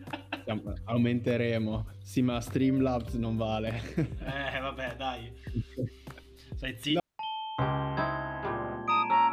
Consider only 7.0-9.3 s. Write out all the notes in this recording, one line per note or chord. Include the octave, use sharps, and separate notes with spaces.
A5 G7
C#2 C#4 G4 C6
C4 D#4 E4 G#6
A#2 G3 G#3
A5 A#5 D#6 D7
C#4 A#5 E6